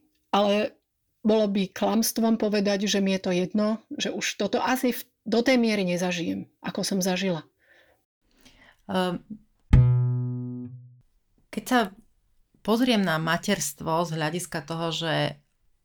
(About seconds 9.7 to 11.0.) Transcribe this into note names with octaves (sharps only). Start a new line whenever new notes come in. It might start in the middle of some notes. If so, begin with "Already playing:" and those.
B2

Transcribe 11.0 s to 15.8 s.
keď sa pozriem na materstvo z hľadiska toho, že